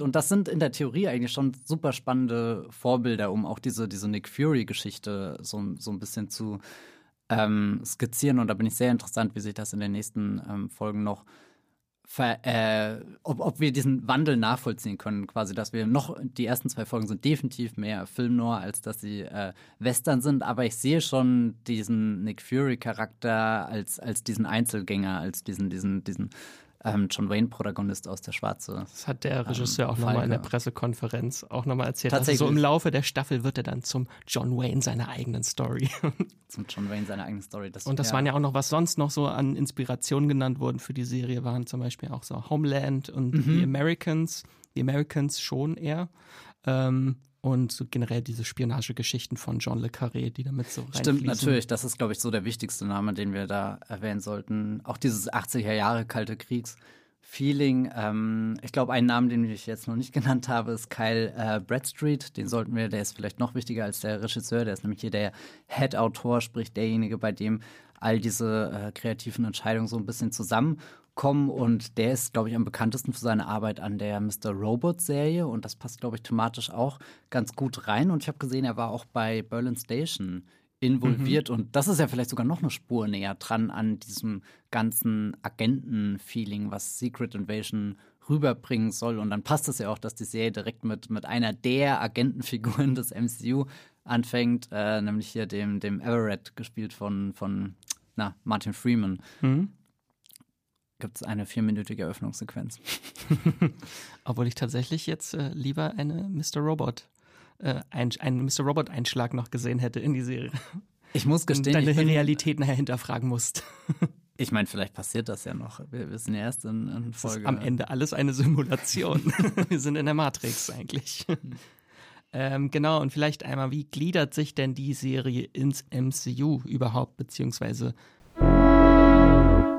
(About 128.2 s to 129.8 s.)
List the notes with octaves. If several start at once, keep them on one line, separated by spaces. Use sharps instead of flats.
F1 C#4 E4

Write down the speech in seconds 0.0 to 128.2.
Und das sind in der Theorie eigentlich schon super spannende Vorbilder, um auch diese, diese Nick Fury-Geschichte so, so ein bisschen zu ähm, skizzieren. Und da bin ich sehr interessant, wie sich das in den nächsten ähm, Folgen noch ver, äh, ob, ob wir diesen Wandel nachvollziehen können, quasi, dass wir noch, die ersten zwei Folgen sind definitiv mehr Film nur, als dass sie äh, Western sind, aber ich sehe schon diesen Nick Fury-Charakter als, als diesen Einzelgänger, als diesen, diesen, diesen ähm, John Wayne-Protagonist aus Der Schwarze. Das hat der Regisseur ähm, auch nochmal in der Pressekonferenz auch nochmal erzählt. Tatsächlich. Also so im Laufe der Staffel wird er dann zum John Wayne seiner eigenen Story. zum John Wayne seiner eigenen Story. Das, und das ja. waren ja auch noch, was sonst noch so an Inspirationen genannt wurden für die Serie, waren zum Beispiel auch so Homeland und mhm. The Americans. The Americans schon eher. Ähm, und so generell diese Spionagegeschichten von John Le Carré, die damit so reinfließen. Stimmt, natürlich. Das ist, glaube ich, so der wichtigste Name, den wir da erwähnen sollten. Auch dieses 80er Jahre Kalte Kriegs Feeling. Ähm, ich glaube, einen Namen, den ich jetzt noch nicht genannt habe, ist Kyle äh, Bradstreet. Den sollten wir, der ist vielleicht noch wichtiger als der Regisseur. Der ist nämlich hier der Head-Autor, sprich derjenige, bei dem all diese äh, kreativen Entscheidungen so ein bisschen zusammenkommen. Und der ist, glaube ich, am bekanntesten für seine Arbeit an der Mr. Robot-Serie. Und das passt, glaube ich, thematisch auch ganz gut rein. Und ich habe gesehen, er war auch bei Berlin Station involviert. Mhm. Und das ist ja vielleicht sogar noch eine Spur näher dran an diesem ganzen Agenten-Feeling, was Secret Invasion rüberbringen soll. Und dann passt es ja auch, dass die Serie direkt mit, mit einer der Agentenfiguren des MCU anfängt, äh, nämlich hier dem, dem Everett, gespielt von, von na, Martin Freeman. Mhm. Gibt es eine vierminütige Eröffnungssequenz. Obwohl ich tatsächlich jetzt äh, lieber eine Mr. Robot äh, ein, einen Mr. Robot-Einschlag noch gesehen hätte in die Serie. Ich muss gestehen, deine ich bin, Realität nachher hinterfragen musst. Ich meine, vielleicht passiert das ja noch. Wir wissen ja erst in, in Folge. Am Ende alles eine Simulation. Wir sind in der Matrix eigentlich. ähm, genau, und vielleicht einmal, wie gliedert sich denn die Serie ins MCU überhaupt, beziehungsweise